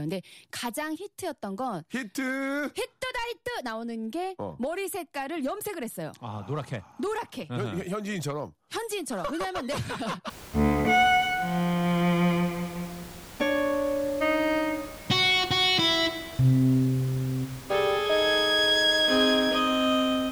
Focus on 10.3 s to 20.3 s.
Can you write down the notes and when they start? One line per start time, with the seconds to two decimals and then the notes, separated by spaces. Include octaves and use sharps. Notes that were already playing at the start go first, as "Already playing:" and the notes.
10.55 D2
10.88 F#5
11.41 F3
13.40 D4 C#5
14.21 D#4
15.11 F#4
15.51 F#4
15.79 E4
16.39 C3
17.70 G3 G#4 A4
18.10 D#4 G#6
19.07 C4 G#4
19.51 C4 D#5